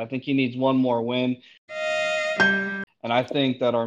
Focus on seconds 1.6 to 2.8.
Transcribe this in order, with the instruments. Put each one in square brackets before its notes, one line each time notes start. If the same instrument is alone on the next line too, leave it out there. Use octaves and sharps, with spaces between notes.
[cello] D#5 F5
[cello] G3 [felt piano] G6